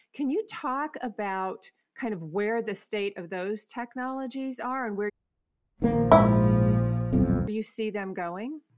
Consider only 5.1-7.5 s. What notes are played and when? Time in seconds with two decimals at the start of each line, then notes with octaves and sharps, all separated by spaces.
5.82 A#1 D#3 F3 A#3
6.12 G#2 E4
7.13 D#1 B1 F2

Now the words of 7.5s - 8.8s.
you see them going?